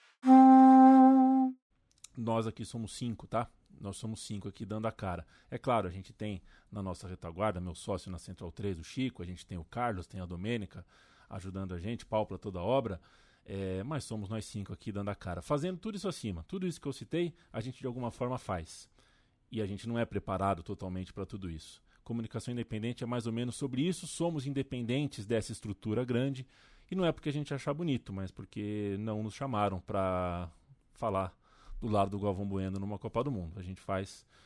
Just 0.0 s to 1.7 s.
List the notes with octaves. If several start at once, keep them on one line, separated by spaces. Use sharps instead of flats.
C4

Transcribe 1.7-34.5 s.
Nós aqui somos cinco, tá? Nós somos cinco aqui dando a cara. É claro, a gente tem na nossa retaguarda, meu sócio na Central 3, o Chico, a gente tem o Carlos, tem a Domênica ajudando a gente, pau para toda a obra. É, mas somos nós cinco aqui dando a cara, fazendo tudo isso acima. Tudo isso que eu citei, a gente de alguma forma faz. E a gente não é preparado totalmente para tudo isso. Comunicação independente é mais ou menos sobre isso. Somos independentes dessa estrutura grande. E não é porque a gente achar bonito, mas porque não nos chamaram para falar do lado do Galvão Bueno numa Copa do Mundo. A gente faz,